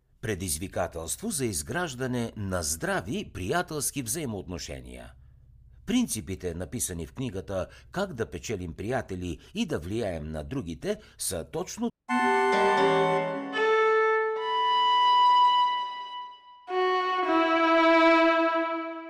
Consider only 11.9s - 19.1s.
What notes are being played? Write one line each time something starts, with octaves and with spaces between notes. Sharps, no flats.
B3 F#5 A5 C6
G4
G3 G#3 A#3
E3 C#4
A4
B5
F#4
E4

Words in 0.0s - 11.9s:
предизвикателство за изграждане на здрави приятелски взаимоотношения– Принципите, написани в книгата Как да печелим приятели и да влияем на другите, са точно